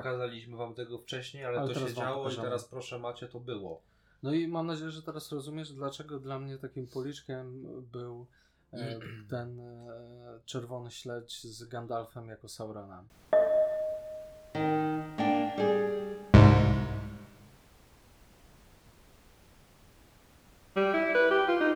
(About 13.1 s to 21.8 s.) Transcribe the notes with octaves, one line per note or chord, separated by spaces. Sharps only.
D#5
D#3
A#3 D4 G5
G3 G#4
C2 G#2
G3
E4
B4
G4
F4
D#4